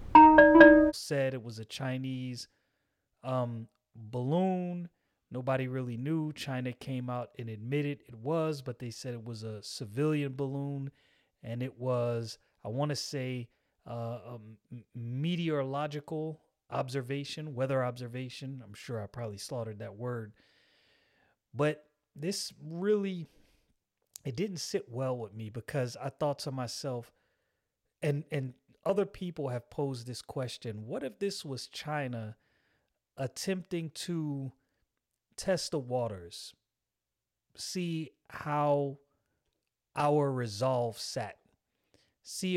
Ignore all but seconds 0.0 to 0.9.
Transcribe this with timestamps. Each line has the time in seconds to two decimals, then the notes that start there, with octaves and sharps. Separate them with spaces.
0.15 D#4 A#5
0.38 D5
0.54 E4
0.60 D#4 D5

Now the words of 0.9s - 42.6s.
said it was a Chinese um, balloon. Nobody really knew. China came out and admitted it was, but they said it was a civilian balloon and it was, I want to say, uh, a meteorological observation, weather observation. I'm sure I probably slaughtered that word. But this really it didn't sit well with me because I thought to myself, and and other people have posed this question: What if this was China attempting to test the waters, see how our resolve sat, see